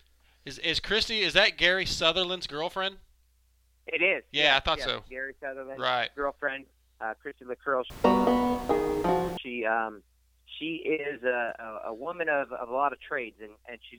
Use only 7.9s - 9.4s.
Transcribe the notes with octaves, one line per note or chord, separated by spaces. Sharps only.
G3 B3 F#4 A#5
B3
D#3 G#4
F3 F#4